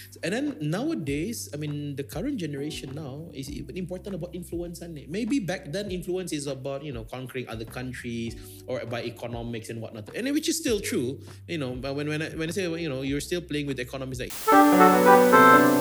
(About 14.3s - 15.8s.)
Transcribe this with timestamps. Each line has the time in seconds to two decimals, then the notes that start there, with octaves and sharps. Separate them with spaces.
14.47 A4
14.52 D4 G4
14.72 F#3
14.79 F#4 A4
14.92 B3
15.05 G4 B4
15.12 B3
15.32 C3 A4 C5
15.53 D4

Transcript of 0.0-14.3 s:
and then nowadays, I mean, the current generation now is even important about influence, and maybe back then influence is about you know conquering other countries or by economics and whatnot, and which is still true, you know. But when when I, when I say you know you're still playing with economies, like